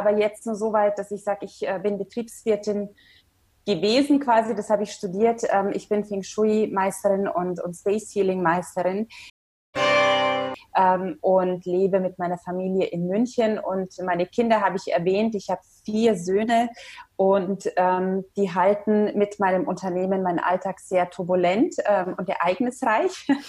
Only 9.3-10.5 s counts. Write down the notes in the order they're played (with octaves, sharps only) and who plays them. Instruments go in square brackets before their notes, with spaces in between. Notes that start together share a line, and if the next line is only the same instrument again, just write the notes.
[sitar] G2 C3 C4 [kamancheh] D5 C6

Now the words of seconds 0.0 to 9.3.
Aber jetzt nur so weit, dass ich sage, ich äh, bin Betriebswirtin gewesen quasi, das habe ich studiert. Ähm, ich bin Feng Shui-Meisterin und, und Space Healing-Meisterin